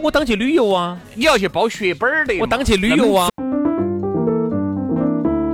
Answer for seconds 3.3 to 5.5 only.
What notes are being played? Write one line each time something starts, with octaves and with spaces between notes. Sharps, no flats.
C4
D4
E4
G2 F4
G4
E3 A#3
A4
G2 D4
C4
E3 A#3
C4
D4
D2 E4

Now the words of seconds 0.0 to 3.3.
我当去旅游啊！你要去包血本儿的。我当去旅游啊！